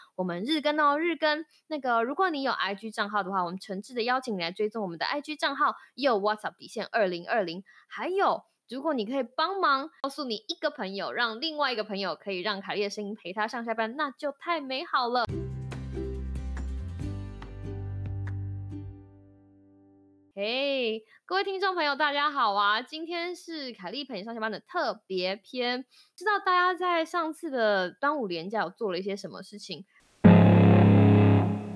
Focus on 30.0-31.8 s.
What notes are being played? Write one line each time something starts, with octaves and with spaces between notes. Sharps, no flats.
G#2 F3 G#3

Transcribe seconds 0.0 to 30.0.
我们日更哦，日更。那个，如果你有 IG 账号的话，我们诚挚的邀请你来追踪我们的 IG 账号又 What's Up 底线二零二零。还有，如果你可以帮忙告诉你一个朋友，让另外一个朋友可以让凯莉的声音陪他上下班，那就太美好了。哎，各位听众朋友，大家好啊！今天是凯丽陪你上下班的特别篇。知道大家在上次的端午连假有做了一些什么事情？